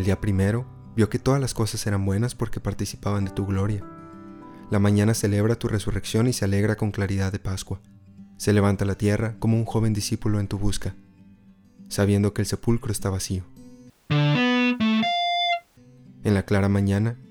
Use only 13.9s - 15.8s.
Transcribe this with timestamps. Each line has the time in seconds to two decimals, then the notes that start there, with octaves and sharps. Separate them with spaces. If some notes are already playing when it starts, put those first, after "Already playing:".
14.11 D3
14.35 B3
14.81 A3
15.03 F5